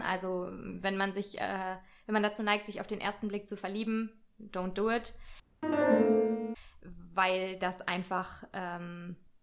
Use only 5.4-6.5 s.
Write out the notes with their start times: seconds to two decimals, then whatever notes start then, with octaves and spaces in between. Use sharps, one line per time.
5.63 D#4
5.72 D4
5.81 C4
5.90 A3 A#3